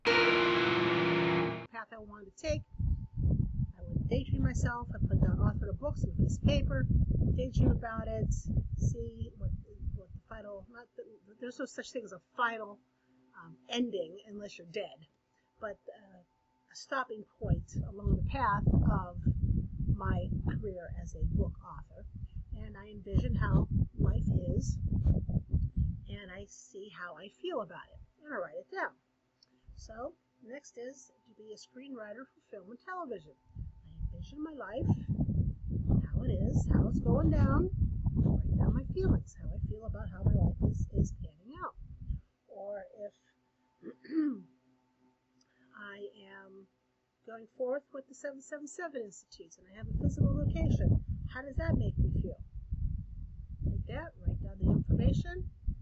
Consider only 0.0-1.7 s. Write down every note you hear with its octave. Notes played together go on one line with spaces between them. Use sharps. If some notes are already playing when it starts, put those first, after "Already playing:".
A#2 E3 A#4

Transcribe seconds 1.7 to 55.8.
path I wanted to take, daydream myself. I put down author of books piece of paper, daydream about it, see what, what the final, not the, there's no such thing as a final um, ending unless you're dead, but uh, a stopping point along the path of my career as a book author. And I envision how life is, and I see how I feel about it, and I write it down. So, next is to be a screenwriter for film and television. Envision my life, how it is, how it's going down, write down my feelings, how I feel about how my life is, is panning out. Or if I am going forth with the 777 Institutes and I have a physical location, how does that make me feel? Take that, write down the information,